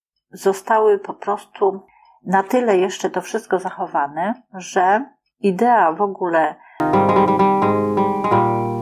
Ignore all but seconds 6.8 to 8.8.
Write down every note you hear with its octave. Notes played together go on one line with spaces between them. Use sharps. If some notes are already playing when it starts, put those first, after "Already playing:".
Already playing: C3 D#3 D#4 F4
G#2 G3
G#3
G3
G3
G3
G#2 G#3
G3
G#3
A#2 G3